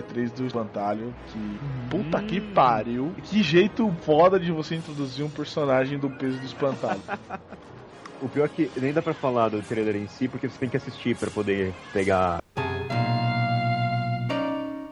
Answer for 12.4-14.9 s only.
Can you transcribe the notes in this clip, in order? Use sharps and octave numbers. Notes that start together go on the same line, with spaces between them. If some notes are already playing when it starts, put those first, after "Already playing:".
F#2 C3 G#4 A5
B1 A#2 F5
C#4 D#4 D5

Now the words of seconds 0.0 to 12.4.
E3 do Espantalho. Que. Puta que pariu. Que jeito foda de você introduzir um personagem do peso do Espantalho. O pior é que nem dá pra falar do trailer em si, porque você tem que assistir pra poder pegar.